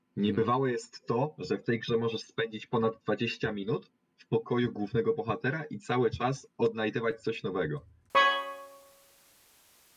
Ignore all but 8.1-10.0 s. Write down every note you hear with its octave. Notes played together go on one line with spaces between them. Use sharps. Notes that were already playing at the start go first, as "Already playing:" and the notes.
C#5 B5 C#6 D#6